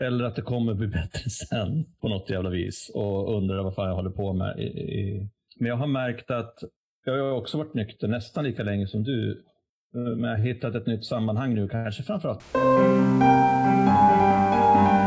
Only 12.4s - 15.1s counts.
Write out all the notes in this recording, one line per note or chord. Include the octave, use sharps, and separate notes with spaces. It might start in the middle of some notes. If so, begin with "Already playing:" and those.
C3 C5
G3
C3
A#3 G5
C3
G3
G2 G#5
G3
G5
G2
A#3 G#5
G2
G5